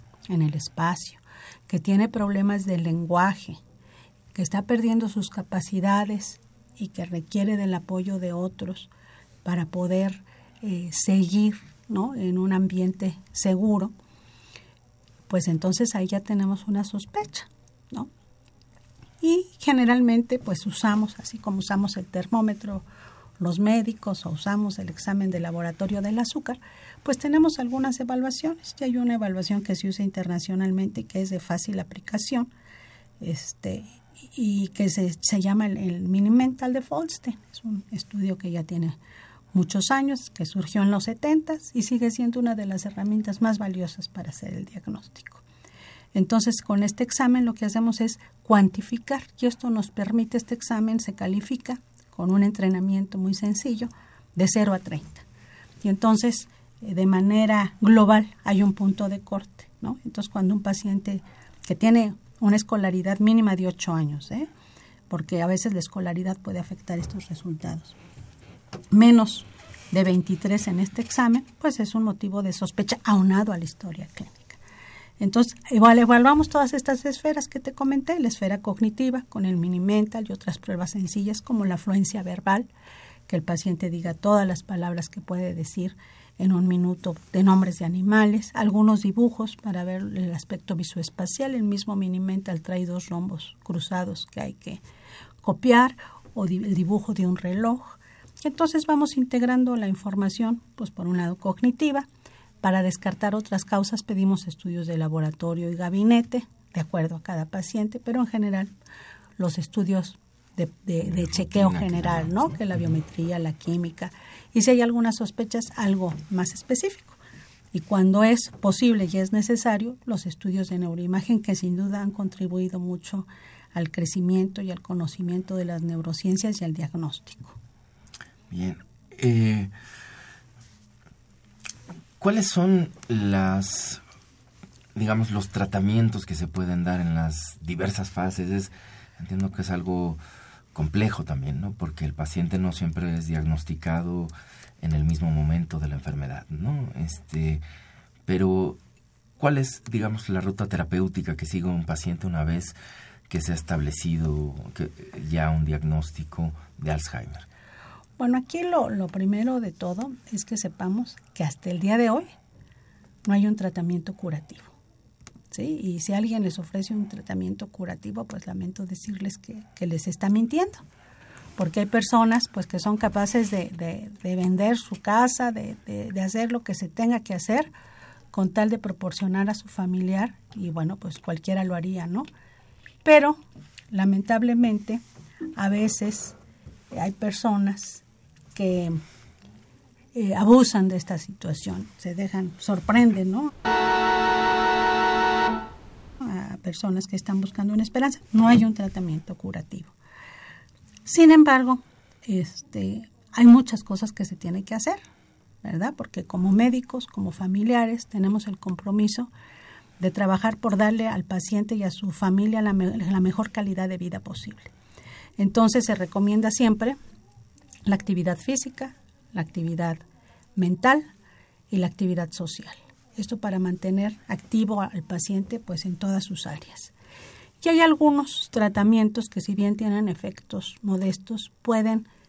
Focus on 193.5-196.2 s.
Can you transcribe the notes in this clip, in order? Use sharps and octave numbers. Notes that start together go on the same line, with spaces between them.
A3 E4 F#4 A#4